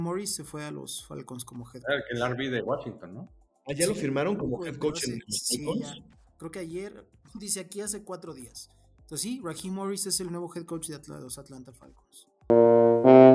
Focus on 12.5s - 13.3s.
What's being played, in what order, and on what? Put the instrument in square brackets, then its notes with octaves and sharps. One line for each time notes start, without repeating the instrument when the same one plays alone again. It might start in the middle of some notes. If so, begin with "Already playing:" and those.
Already playing: [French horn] A#2
C3